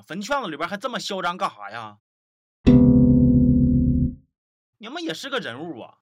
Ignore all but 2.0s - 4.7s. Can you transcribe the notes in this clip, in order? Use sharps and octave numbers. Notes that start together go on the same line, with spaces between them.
E1 C#2 C3 B3